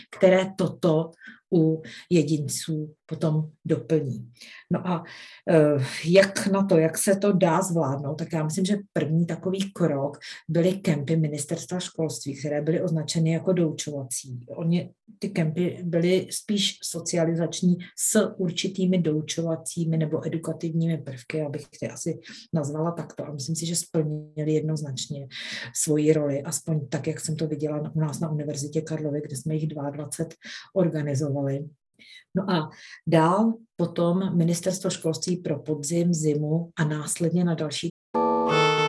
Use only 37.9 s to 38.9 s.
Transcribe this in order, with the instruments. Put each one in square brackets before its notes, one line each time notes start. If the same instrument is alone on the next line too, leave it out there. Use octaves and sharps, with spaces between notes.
[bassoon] E2 [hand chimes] A#3 A5 D6
[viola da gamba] D#3 A4 [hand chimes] C#6 D#6 F#6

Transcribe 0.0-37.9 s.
které toto u jedinců potom doplní. No a eh, jak na to, jak se to dá zvládnout, tak já myslím, že první takový krok byly kempy ministerstva školství, které byly označeny jako doučovací. Oni, ty kempy byly spíš socializační s určitými doučovacími nebo edukativními prvky, abych to asi nazvala takto. A myslím si, že splnili jednoznačně svoji roli, aspoň tak, jak jsem to viděla u nás na Univerzitě Karlovy, kde jsme jich 22 organizovali. No a dál potom ministerstvo školství pro podzim, zimu a následně na další